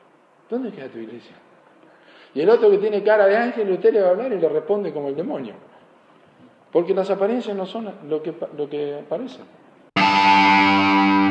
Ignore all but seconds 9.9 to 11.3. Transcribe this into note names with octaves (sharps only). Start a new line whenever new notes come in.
G2 A5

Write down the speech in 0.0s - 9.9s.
¿dónde queda tu iglesia? Y el otro que tiene cara de ángel, usted le va a hablar y le responde como el demonio. Porque las apariencias no son lo que, lo que parecen.